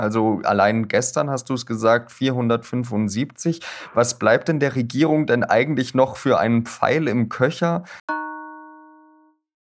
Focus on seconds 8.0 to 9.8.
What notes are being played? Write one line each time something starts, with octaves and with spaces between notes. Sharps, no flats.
D#4 D#5 A#5 C#6 F#6